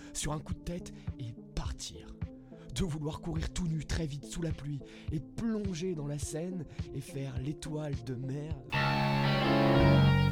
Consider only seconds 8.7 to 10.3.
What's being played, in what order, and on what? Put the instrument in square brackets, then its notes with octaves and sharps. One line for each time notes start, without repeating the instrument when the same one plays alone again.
[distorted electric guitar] C#2 [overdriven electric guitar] A5
[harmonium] F#3 [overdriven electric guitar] G3
[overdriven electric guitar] C4 A4 [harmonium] C#4 E4 F4
[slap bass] F#1 C#3 [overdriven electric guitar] A#4